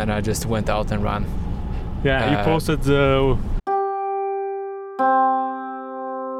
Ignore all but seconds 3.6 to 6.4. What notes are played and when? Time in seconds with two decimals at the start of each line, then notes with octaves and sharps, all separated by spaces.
3.67 G4
4.99 C4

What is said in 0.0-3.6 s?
and I just went out and ran. yeah you Uh, posted uh,